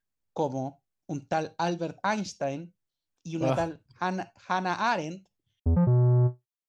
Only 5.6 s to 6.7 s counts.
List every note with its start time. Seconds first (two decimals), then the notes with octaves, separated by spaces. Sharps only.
5.66 E2
5.76 F3
5.87 B2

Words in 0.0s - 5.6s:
como un tal Albert Einstein y una ah. tal Hannah, Arendt,